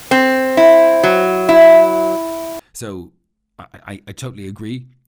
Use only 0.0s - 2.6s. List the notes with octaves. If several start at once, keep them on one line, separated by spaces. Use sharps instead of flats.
C4
E4
F#3
E4